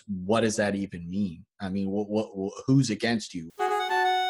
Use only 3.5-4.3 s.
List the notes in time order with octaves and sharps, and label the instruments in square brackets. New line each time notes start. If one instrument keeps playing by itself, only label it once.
[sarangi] F#4 [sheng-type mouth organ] G#4
[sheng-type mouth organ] G#4
F#5
[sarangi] F#4 [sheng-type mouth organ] A5
[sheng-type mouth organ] F#5